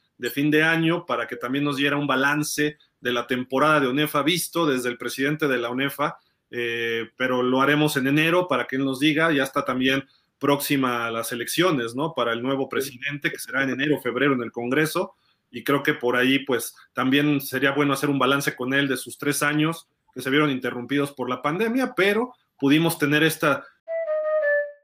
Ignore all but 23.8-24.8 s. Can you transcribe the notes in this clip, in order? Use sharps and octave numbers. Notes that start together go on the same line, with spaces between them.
E5
D#5
D#5
D5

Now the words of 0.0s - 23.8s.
de fin de año, para que también nos diera un balance de la temporada de UNEFA visto desde el presidente de la UNEFA, pero lo haremos en enero para que él nos diga, ya está también próxima a las elecciones, ¿no? Para el nuevo presidente, que será en enero, febrero en el Congreso, y creo que por ahí, pues, también sería bueno hacer un balance con él de sus tres años que se vieron interrumpidos por la pandemia, pero pudimos tener esta